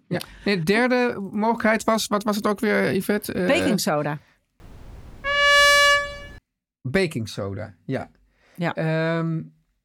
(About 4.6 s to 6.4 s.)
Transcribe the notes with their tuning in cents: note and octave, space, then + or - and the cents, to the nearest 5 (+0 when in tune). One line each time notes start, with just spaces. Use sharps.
D5 -40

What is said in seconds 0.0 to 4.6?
Ja. Nee, de derde mogelijkheid was, wat was het ook weer, Yvette? Eh, Baking soda.